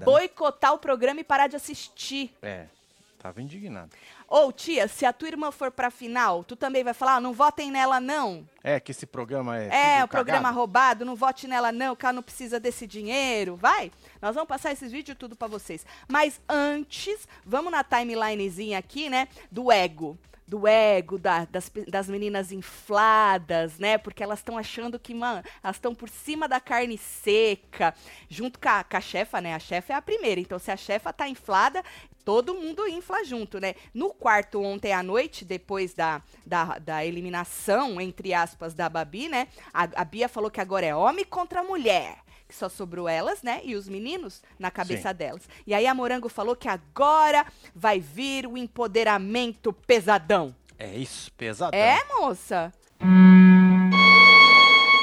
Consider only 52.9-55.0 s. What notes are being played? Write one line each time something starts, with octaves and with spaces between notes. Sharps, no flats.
F#3
C#6